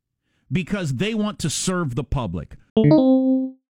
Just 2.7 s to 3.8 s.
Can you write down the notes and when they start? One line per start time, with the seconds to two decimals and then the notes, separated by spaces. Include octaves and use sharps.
2.77 A3
2.84 D3
2.91 D#4
2.98 C4